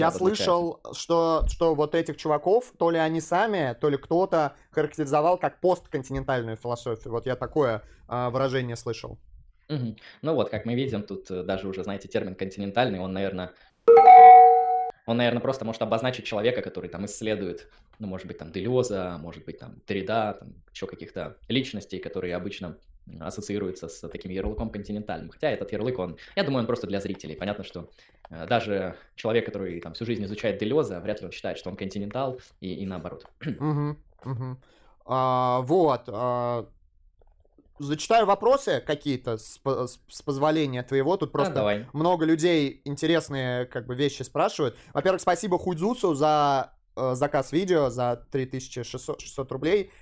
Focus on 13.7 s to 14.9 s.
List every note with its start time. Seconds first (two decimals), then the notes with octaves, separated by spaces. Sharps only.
13.88 A#4
13.97 G5
14.06 F#5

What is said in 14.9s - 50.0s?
он, наверное, просто может обозначить человека, который там исследует, ну, может быть, там, Делеза, может быть, там, Терида, там, еще каких-то личностей, которые обычно ассоциируются с таким ярлыком континентальным. Хотя этот ярлык, он, я думаю, он просто для зрителей. Понятно, что э, даже человек, который там всю жизнь изучает Делеза, вряд ли он считает, что он континентал, и, и наоборот. Угу, угу. А, вот, а, зачитаю вопросы какие-то с, с, с позволения твоего. Тут просто а, давай. много людей интересные как бы вещи спрашивают. Во-первых, спасибо Худзусу за э, заказ видео за 3600 600 рублей.